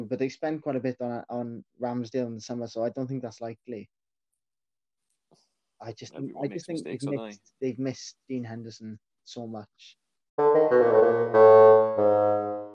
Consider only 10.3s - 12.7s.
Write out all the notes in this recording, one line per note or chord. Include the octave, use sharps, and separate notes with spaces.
D3
D#3
B2
A#2
A2
A#2
A2
G#2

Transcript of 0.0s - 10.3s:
But they spend quite a bit on on Ramsdale in the summer, so I don't think that's likely. I just Everyone I just think they've missed, they've missed Dean Henderson so much.